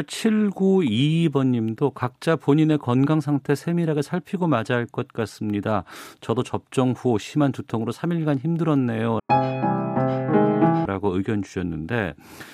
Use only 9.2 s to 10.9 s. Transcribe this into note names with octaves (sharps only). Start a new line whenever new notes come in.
C3 G#5
E3 G3 G#5
C3
D#3
G#3
E3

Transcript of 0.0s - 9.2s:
7922번 님도 각자 본인의 건강 상태 세밀하게 살피고 맞아야 할것 같습니다. 저도 접종 후 심한 두통으로 3일간 힘들었네요.